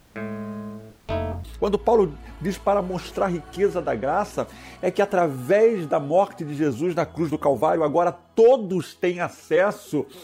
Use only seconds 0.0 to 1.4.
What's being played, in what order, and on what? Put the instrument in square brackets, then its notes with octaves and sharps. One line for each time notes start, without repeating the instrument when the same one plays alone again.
[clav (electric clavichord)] A2 [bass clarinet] G#3
[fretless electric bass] F1 [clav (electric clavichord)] A3 D#4 E4 [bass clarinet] A#3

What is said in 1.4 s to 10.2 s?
Quando Paulo diz para mostrar a riqueza da graça, é que através da morte de Jesus na cruz do Calvário, agora todos têm acesso